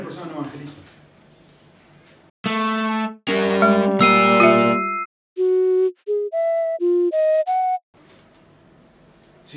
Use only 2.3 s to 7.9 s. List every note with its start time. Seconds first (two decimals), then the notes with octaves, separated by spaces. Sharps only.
2.46 A3
3.28 G3 C#4 A#4
3.62 G#3
4.01 A#3 D5 E6 C7 D#7
4.40 F4 E5
5.37 F#4
6.08 G#4
6.32 E5
6.80 F4
7.12 D#5
7.47 F#5